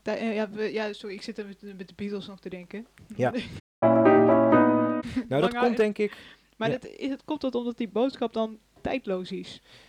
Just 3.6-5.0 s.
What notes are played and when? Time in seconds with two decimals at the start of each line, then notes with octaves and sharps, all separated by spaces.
3.82 A#2 C#4 E4
3.96 E4
4.05 D#4 G4
4.17 A#2
4.29 C#4 E4
4.52 A#2 B3 D#4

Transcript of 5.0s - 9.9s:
Nou, dat komt denk ik Maar Ja. dat, is het, komt dat omdat die boodschap dan tijdloos is?